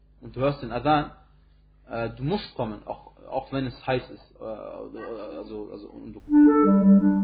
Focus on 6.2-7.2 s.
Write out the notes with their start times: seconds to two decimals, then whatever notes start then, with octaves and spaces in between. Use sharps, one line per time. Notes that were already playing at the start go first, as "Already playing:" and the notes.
6.30 D4
6.47 A4
6.65 G3
6.83 G3
7.00 D4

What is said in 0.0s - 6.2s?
und du hörst den Adhan, äh, du musst kommen, auch, auch wenn es heiß ist, äh, also, also, und du